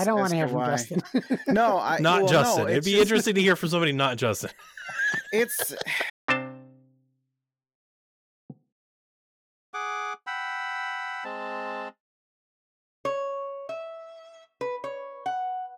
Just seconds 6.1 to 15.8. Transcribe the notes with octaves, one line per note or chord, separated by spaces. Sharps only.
C3 C4 D4 C5 A5
G#4 F#5 D6
F#5 G5 B5 E6
G#3 C4 A5
C#5
E5
B4
C#5
F#5